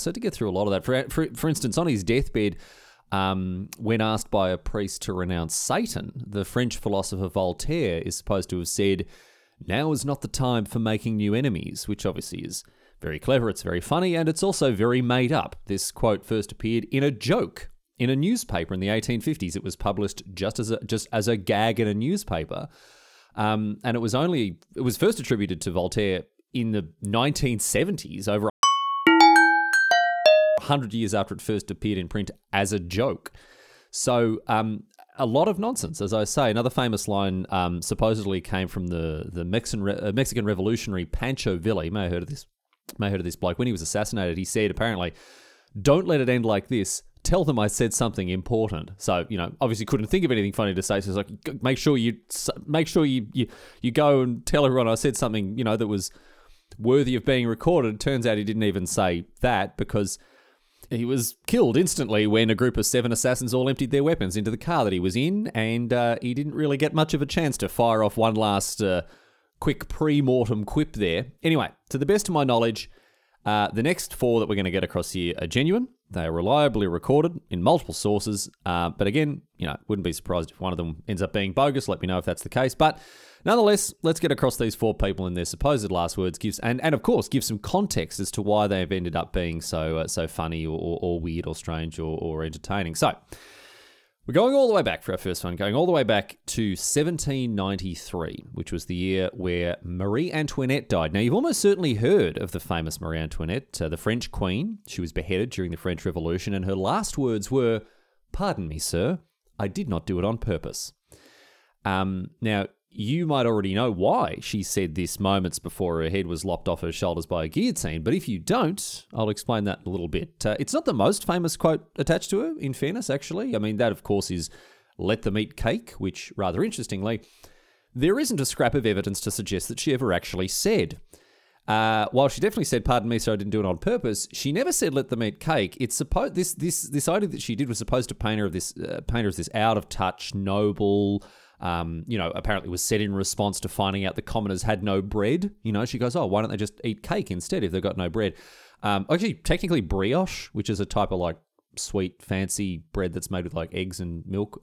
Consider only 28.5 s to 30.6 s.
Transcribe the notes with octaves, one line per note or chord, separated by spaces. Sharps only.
C#6
E4
G#5
G6
G6
F5
D#5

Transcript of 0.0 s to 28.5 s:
So to get through a lot of that, for for, for instance, on his deathbed. Um, when asked by a priest to renounce Satan, the French philosopher Voltaire is supposed to have said, now is not the time for making new enemies, which obviously is very clever, it's very funny, and it's also very made up. This quote first appeared in a joke in a newspaper in the 1850s. It was published just as a, just as a gag in a newspaper, um, and it was only it was first attributed to Voltaire in the 1970s, over